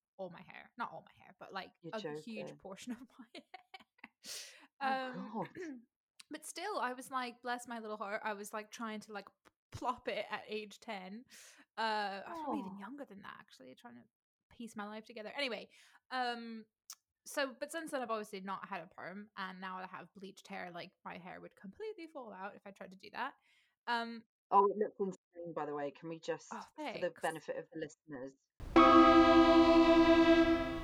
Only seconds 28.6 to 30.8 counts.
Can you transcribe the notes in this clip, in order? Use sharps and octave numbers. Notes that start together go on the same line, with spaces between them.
C4 E4 C#6 D#6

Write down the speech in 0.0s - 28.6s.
all my hair. Not all my hair, but like You're a huge portion of my hair. Oh, God. but still, I was like, bless my little heart. I was like trying to like plop it at age 10. Uh, I was probably even Oh. younger than that, actually, trying to piece my life together. Anyway, um, so but since then I've obviously not had a perm, and now I have bleached hair. Like my hair would completely fall out if I tried to do that. Um, Oh, it looks insane, by the way. Can we just, Oh, for the benefit of the listeners,